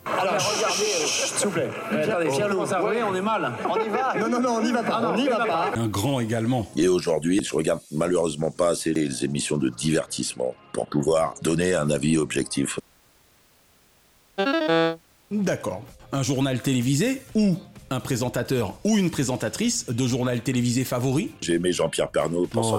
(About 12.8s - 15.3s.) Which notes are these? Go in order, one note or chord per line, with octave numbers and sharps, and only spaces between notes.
G3
C#4
E4
D#4
E3